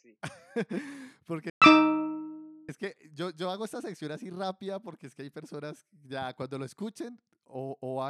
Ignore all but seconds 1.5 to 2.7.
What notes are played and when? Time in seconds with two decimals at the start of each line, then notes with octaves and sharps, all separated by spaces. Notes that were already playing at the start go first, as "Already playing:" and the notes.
1.62 D#4 D6 E6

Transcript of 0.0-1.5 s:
sí. porque